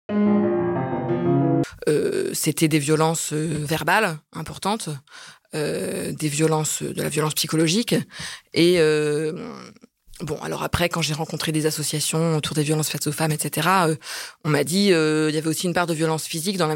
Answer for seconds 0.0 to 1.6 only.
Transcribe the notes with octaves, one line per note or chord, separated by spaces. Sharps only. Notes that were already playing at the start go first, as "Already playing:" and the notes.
G#3
A#1
A#1
F2
C3
G1
F3
C#3
E3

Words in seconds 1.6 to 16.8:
euh, c'était des violences euh, verbales importantes, euh, des violences, de la violence psychologique, et euh, bon, alors après, quand j'ai rencontré des associations autour des violences faites aux femmes, etc., euh, on m'a dit euh, il y avait aussi une part de violence physique dans la